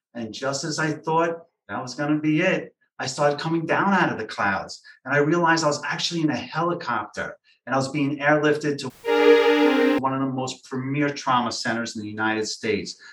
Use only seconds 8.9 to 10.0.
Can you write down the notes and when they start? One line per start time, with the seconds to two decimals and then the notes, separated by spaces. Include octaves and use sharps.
9.03 D4 G#4 A#4
9.61 C4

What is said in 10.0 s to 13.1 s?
one of the most premier trauma centers in the United States.